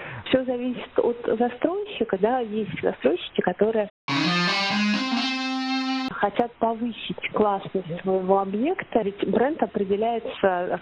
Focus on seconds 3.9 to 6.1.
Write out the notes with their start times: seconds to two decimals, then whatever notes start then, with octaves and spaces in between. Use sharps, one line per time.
4.09 C#3
4.16 D#3
4.24 F3
4.47 G3
4.71 G#3
4.94 C4
5.11 A#3
5.17 C4